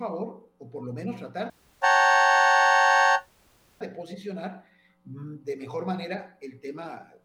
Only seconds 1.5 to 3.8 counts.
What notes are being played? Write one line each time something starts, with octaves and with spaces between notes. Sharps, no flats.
C#5 F#5 G5 A5 A#5